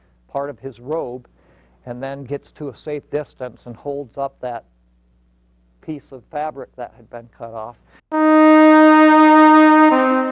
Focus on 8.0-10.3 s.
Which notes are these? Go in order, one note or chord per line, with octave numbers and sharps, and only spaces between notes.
D#4
C4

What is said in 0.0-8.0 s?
part of his robe, and then gets to a safe distance and holds up that piece of fabric that had been cut off